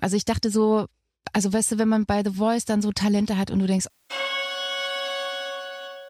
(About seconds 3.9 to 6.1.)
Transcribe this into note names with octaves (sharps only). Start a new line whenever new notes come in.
C#5 F#5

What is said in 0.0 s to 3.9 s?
Also ich dachte so, also weißt du, wenn man bei The Voice dann so Talente hat und du denkst,